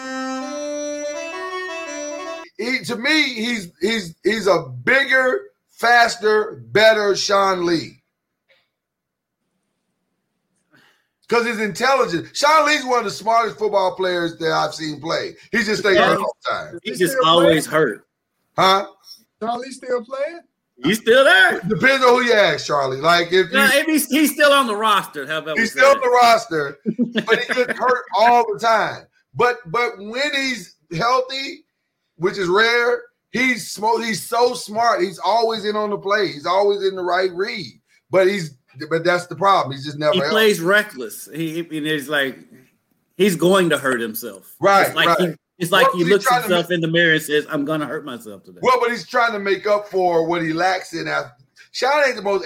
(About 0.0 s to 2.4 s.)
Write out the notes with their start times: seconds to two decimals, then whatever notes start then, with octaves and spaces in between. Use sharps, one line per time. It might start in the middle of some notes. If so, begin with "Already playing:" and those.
Already playing: C4
0.41 D4
1.03 D4
1.14 E4
1.32 F#4
1.50 F#4
1.68 E4
1.87 D4
2.11 E4
2.18 F#4
2.25 E4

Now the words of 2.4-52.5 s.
he to me he's he's he's a bigger, faster, better Sean Lee. Because he's intelligent. Sean Lee's one of the smartest football players that I've seen play. He just stays Yeah. hurt all the time. He's Is just always playing? hurt. Huh? Charlie still playing? He's still there. Depends on who you ask, Charlie. Like if you No, if he's, he's still on the roster, how about He's still on the roster, but he gets hurt all the time. But but when he's healthy, which is rare, he's smo- he's so smart. He's always in on the play. He's always in the right read. But he's but that's the problem. He's just never he healthy. plays reckless. He, and it's like he's going to hurt himself. Right, It's like right. he, it's like What he looks himself in the mirror and says, "I'm going to hurt myself today." Well, but he's trying to make up for what he lacks in. Sean ain't the most